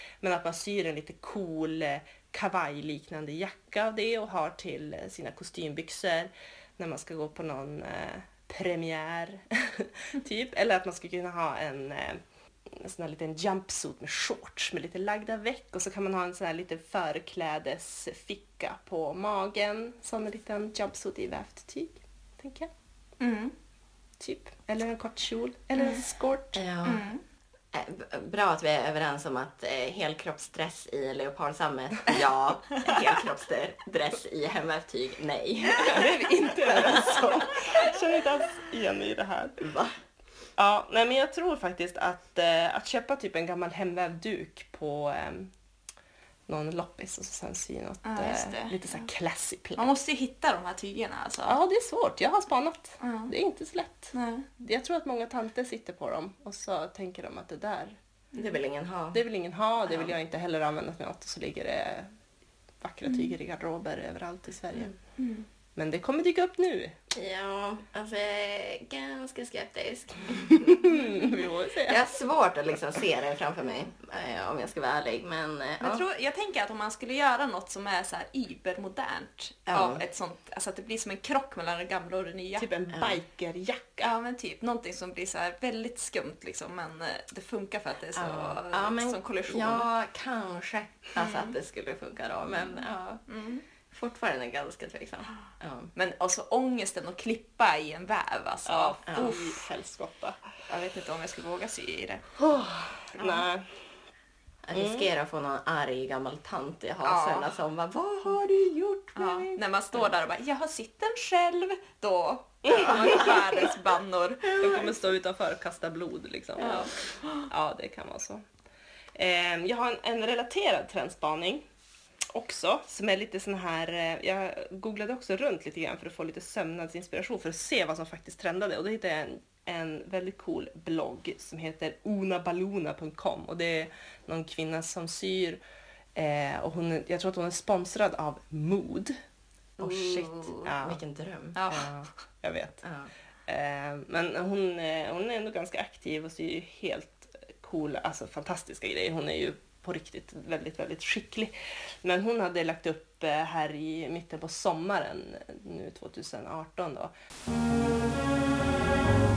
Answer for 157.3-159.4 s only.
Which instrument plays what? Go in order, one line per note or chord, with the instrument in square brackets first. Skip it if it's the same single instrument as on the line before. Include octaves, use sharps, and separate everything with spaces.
[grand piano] D#2 [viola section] A#3
[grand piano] C#3
C#3
[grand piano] C#3 [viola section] C#4
[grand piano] C#3
E1
A#1
G#2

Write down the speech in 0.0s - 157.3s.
Men att man syr en lite cool eh, kavajliknande jacka av det och har till eh, sina kostymbyxor när man ska gå på någon eh, premiär. typ. Eller att man skulle kunna ha en, eh, en sån här liten jumpsuit med shorts med lite lagda veck och så kan man ha en sån här liten förklädesficka på magen som en liten jumpsuit i vävt tyg. Tänker jag. Mm. Typ. Eller en kort kjol. Eller en skort. Ja. Mm. Eh, Bra att vi är överens om att eh, helkroppsdress i leopardsammet, ja. Helkroppsdress i hemvävt tyg, nej. Det är vi inte överens om. Jag känner inte alls igen mig i det här. Va? Ja, nej, men jag tror faktiskt att, eh, att köpa typ en gammal hemvävd duk på, eh, någon loppis och så sen sy något Ja, eh, lite så här classy plagg. Man måste ju hitta de här tygerna alltså. Ja, det är svårt. Jag har spanat. Ja. Det är inte så lätt. Nej. Jag tror att många tanter sitter på dem och så tänker de att det där, Det vill ingen ha. det vill ingen ha, det vill Ja. jag inte heller använda till något. Och så ligger det vackra tyger i garderober överallt i Sverige. Mm. Men det kommer dyka upp nu. Ja, alltså jag är ganska skeptisk. Vi får se. Jag har svårt att liksom se det framför mig, eh, om jag ska vara ärlig. Men, eh, Jag, ja. tror, jag tänker att om man skulle göra något som är så här übermodernt Ja. av ett sånt, alltså att det blir som en krock mellan det gamla och det nya. Typ en Ja. bikerjacka. Ja men typ, någonting som blir så här väldigt skumt liksom men eh, det funkar för att det är så, Ja. Ja, men- som kollektion. Ja, kanske. Alltså att det skulle funka då. Men ja, Mm. Fortfarande ganska tveksam. Ja. Men alltså ångesten att klippa i en väv alltså. Ja, Ja. helskotta. Jag vet inte om jag skulle våga sy i det. Nej. Jag riskerar att få någon arg gammal tant i Ja. hasorna som bara Vad har du gjort med Ja, min... när man står där och bara “jag har sytt den själv” då man världens bannor. De kommer stå utanför och kasta blod liksom. Ja. Ja, det kan vara så. Eh, jag har en, en relaterad trendspaning också som är lite sån här, eh, jag googlade också runt lite grann för att få lite sömnadsinspiration för att se vad som faktiskt trendade och då hittade jag en, en väldigt cool blogg som heter onabaluna.com och det är någon kvinna som syr eh, och hon, jag tror att hon är sponsrad av Mood. Oh shit, Ja. vilken dröm. Ja. Ja, jag vet. Ja. Eh, Men hon, eh, hon är ändå ganska aktiv och syr ju helt coola, alltså fantastiska grejer. Hon är ju på riktigt väldigt, väldigt skicklig. Men hon hade lagt upp eh, här i mitten på sommaren, nu 2018 då,